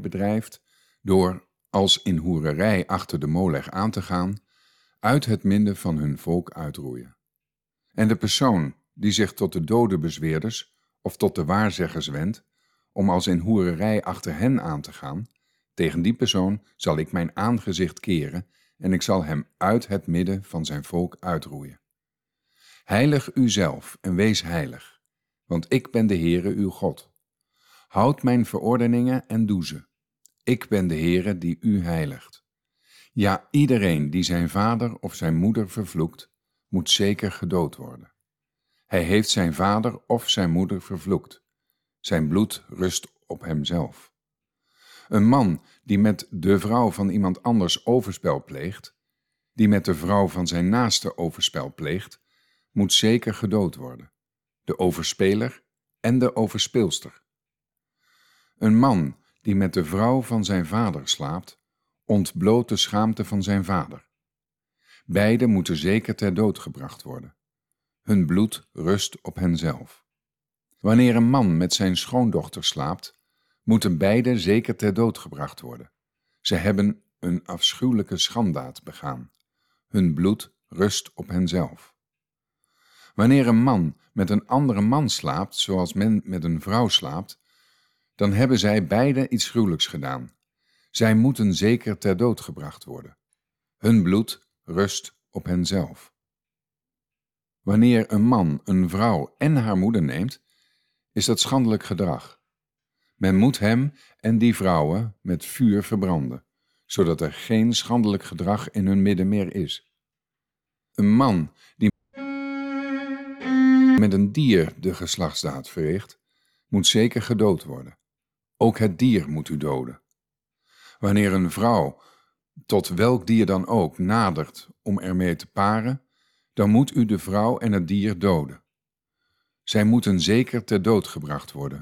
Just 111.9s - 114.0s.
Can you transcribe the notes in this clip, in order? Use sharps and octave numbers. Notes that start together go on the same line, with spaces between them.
C#4
C4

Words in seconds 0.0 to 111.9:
bedrijft, door als in hoererij achter de Molech aan te gaan, uit het midden van hun volk uitroeien. En de persoon die zich tot de dode bezweerders of tot de waarzeggers wendt, om als in hoererij achter hen aan te gaan, tegen die persoon zal ik mijn aangezicht keren en ik zal hem uit het midden van zijn volk uitroeien. Heilig uzelf en wees heilig, want ik ben de Heere uw God. Houd mijn verordeningen en doe ze. Ik ben de Heere die u heiligt. Ja, iedereen die zijn vader of zijn moeder vervloekt, moet zeker gedood worden. Hij heeft zijn vader of zijn moeder vervloekt. Zijn bloed rust op hemzelf. Een man die met de vrouw van iemand anders overspel pleegt, die met de vrouw van zijn naaste overspel pleegt, moet zeker gedood worden. De overspeler en de overspeelster. Een man die met de vrouw van zijn vader slaapt, ontbloot de schaamte van zijn vader. Beiden moeten zeker ter dood gebracht worden. Hun bloed rust op henzelf. Wanneer een man met zijn schoondochter slaapt, moeten beide zeker ter dood gebracht worden. Ze hebben een afschuwelijke schandaad begaan. Hun bloed rust op henzelf. Wanneer een man met een andere man slaapt, zoals men met een vrouw slaapt, dan hebben zij beide iets gruwelijks gedaan. Zij moeten zeker ter dood gebracht worden. Hun bloed rust op henzelf. Wanneer een man een vrouw en haar moeder neemt, is dat schandelijk gedrag. Men moet hem en die vrouwen met vuur verbranden, zodat er geen schandelijk gedrag in hun midden meer is. Een man die